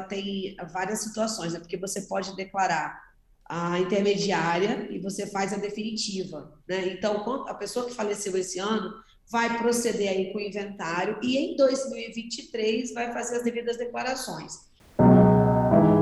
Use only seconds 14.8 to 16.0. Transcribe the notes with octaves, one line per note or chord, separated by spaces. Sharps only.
C#2 B2 F#3
G#2 E3 E4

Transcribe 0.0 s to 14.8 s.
tem várias situações, né? Porque você pode declarar a intermediária e você faz a definitiva, né? Então, a pessoa que faleceu esse ano, vai proceder aí com o inventário e em 2023 vai fazer as devidas declarações.